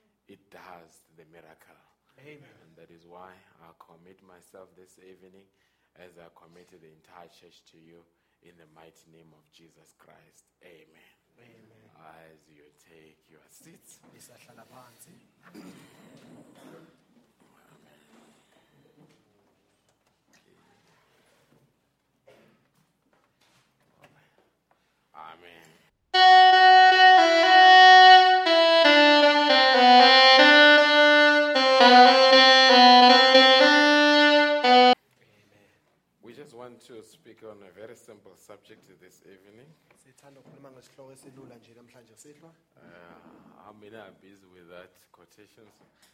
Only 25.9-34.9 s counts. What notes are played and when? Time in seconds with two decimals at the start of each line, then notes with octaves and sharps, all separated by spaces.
26.14 F#4
26.53 F#4
26.92 F#4
27.18 E4
27.44 F#4
28.46 E4
28.84 D4
29.23 D4
29.49 C4
29.75 B3
30.00 C4
30.39 D4
30.77 D4
31.55 C4
31.80 B3
32.06 C4
32.32 C4
32.70 B3
33.02 B3
33.09 C4
33.34 C4
33.60 D4
34.64 B3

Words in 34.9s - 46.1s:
amen We just want to speak on a very simple subject this evening. sithanda ukukhuluma ngesihloko esilula nje namhlanje sihlwa Uh, how many are busy with that quotations